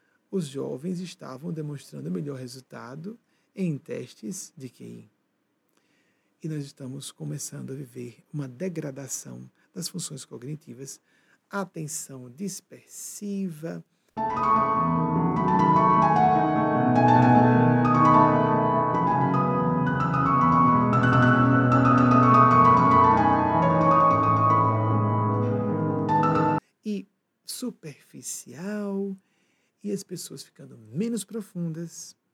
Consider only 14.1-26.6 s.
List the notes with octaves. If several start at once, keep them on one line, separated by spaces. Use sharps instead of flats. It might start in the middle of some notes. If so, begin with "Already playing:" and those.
A3 A5
B5
A3 D#6
C#6
A3 C#6
E2
D#3
F#3
A3 B5
A5
D#3 B5
A3 C#6
A3
G#5
A3 F#5
D#4
A3
B2
A3 G#5
A5
B2
G#5
A3
D#3
D#4
D#6
D#4 C#6
B5
A3 A5
A3
A3
A3
F#3 B5
G#5
C#3
B5
B3 D#6
E2
C#3
F#6
E2
E6
C#3 D#6
C#6
E2
B5
B2 C#6
G#3
B2 E6
F#6
B2 E6
F#6
C#4
B2
C#4 E6
D#6
B2
E6
A3 D#6
C#6
A3 D#6
F#2 C#6
B5
F#2
C#6
A3 B5
A5
D#4
G#5
D#4
E3
C#5
D#4 D#5
C#6
D#4 D#6
C#6
A2 C#6
D#6
D#4
C#6
A2 B5
A2
G#3
G#3
B3
G#3
D#3
D#3
B3 A5
E6
D#3
E6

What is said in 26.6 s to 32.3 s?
e superficial, e as pessoas ficando menos profundas